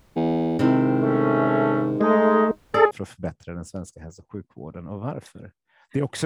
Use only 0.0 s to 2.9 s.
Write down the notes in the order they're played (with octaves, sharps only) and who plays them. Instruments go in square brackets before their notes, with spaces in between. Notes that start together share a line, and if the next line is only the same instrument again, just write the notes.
[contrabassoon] E2
[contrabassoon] G#2 [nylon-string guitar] C3 D#3 E4
[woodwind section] A3 C#4
[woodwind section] G#3 D#4 [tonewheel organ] A3
[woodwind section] G#4 [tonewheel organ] A4 [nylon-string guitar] D5